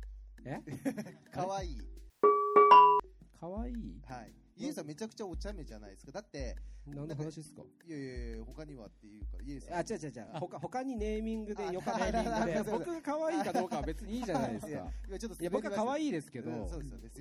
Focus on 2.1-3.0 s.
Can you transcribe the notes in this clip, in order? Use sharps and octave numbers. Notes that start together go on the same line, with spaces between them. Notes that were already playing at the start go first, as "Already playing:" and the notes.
G#4
G#4
B5